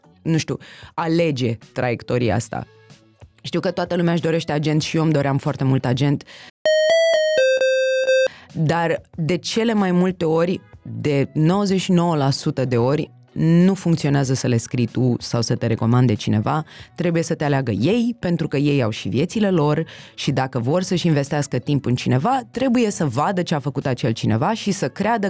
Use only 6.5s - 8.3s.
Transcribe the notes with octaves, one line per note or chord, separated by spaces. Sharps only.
D#5
E5
D#5
C5
C5
C5